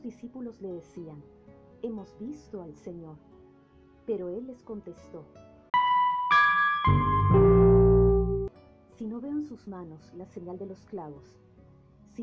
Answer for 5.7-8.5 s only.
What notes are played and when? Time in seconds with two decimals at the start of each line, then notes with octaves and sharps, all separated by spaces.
5.74 B5
6.31 D6 G#6
6.85 G1 C6
7.30 A#1 G4